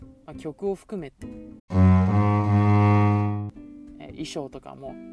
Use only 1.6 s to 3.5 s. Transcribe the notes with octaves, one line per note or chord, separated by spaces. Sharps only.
F#2
G#2
G#2